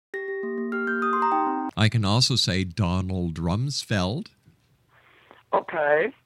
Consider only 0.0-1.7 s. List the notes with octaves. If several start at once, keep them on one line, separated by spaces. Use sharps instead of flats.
G4 A#6
G4
A#3
A#3
G4 F6
A#3 G6
G4 D#6
G4 C6
A#5
D#4 G5
C4